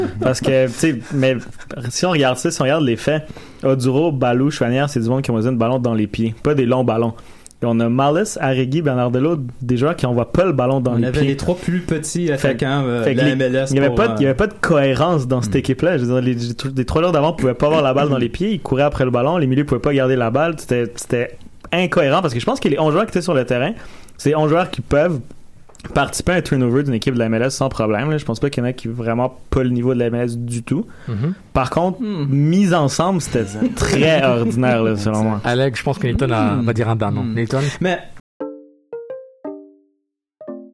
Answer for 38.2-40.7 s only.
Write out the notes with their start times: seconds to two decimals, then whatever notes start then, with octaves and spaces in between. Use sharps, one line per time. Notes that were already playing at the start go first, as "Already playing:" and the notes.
38.40 D4 A4 C5
38.93 A#4
39.10 C5
39.44 D4 G4 D#5
40.41 D#5
40.48 A3 C4 F4 D5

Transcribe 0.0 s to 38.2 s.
Parce que, tu sais, mais si on regarde ça, si on regarde les faits, Oduro, Balou, Chouanière, c'est du monde qui ont besoin de ballons dans les pieds, pas des longs ballons. Et on a Malice, Arregui, Bernardello, des joueurs qui envoient pas le ballon dans On les avait pieds. les trois plus petits attaquants euh, Fait de la les- MLS. Il n'y avait, pour, pas de- euh, il y avait pas de cohérence dans cette équipe-là. Je veux dire, les, les- les trois joueurs d'avant pouvaient pas avoir la balle dans les pieds. Ils couraient après le ballon. Les milieux pouvaient pas garder la balle. C'était, c'était incohérent parce que je pense que les 11 joueurs qui étaient sur le terrain, c'est 11 joueurs qui peuvent participer à un turnover d'une équipe de la MLS sans problème. Là. Je pense pas qu'il y en a qui vraiment pas le niveau de la MLS du tout. Mhm. Par contre, mis ensemble, c'était très ordinaire, là, selon moi. Alex, je pense que Nathan a- Hmm. va dire un ben non. Hmm. Nathan, Mais